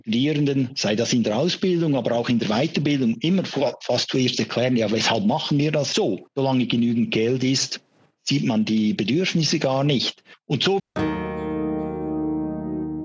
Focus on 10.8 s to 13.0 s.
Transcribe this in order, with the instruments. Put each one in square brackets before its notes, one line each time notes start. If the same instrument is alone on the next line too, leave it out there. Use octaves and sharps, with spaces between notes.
[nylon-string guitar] D#2 D#3 [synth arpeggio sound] F#3 A3 D#4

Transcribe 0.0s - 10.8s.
Lehrenden, sei das in der Ausbildung, aber auch in der Weiterbildung, immer fast zuerst erklären, ja, weshalb machen wir das so? Solange genügend Geld ist, sieht man die Bedürfnisse gar nicht. Und so